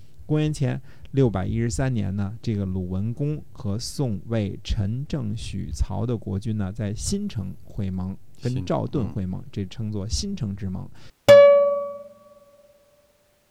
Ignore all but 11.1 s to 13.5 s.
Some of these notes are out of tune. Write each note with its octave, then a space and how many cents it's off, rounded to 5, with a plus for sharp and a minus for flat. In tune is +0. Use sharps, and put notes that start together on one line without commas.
C#5 +45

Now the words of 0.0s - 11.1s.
公元前六百一十三年呢，这个鲁文公和宋、魏、陈、郑、许、曹的国君呢，在新城会盟。跟新赵盾嗯会盟，这称作新城之盟。